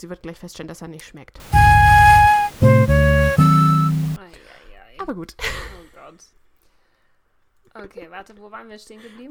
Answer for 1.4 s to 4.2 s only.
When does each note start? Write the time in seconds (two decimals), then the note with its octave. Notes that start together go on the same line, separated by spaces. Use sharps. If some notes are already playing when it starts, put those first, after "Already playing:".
1.53 D1 G1 G#5
2.62 A2 C3 A3 C5
2.88 D2 C#5
3.38 D#3 F#3 C4 E6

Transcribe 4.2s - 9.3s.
Ei, ei, ei. Aber gut. Oh Gott. Okay, warte, wo waren wir stehen geblieben?